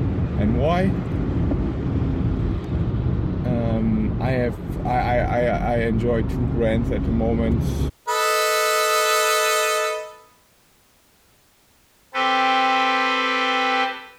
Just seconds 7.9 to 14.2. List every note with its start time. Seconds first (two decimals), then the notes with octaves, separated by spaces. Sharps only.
8.08 A4 B4 D#5
12.14 C4 G4 A4 B4